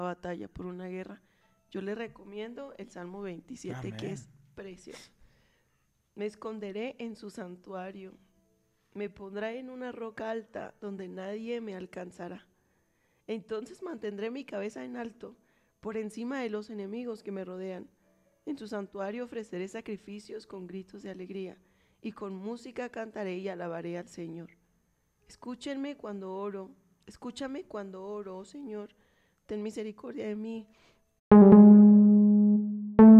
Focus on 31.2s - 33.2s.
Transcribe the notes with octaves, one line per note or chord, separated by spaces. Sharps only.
G#3
G3
G#3
A3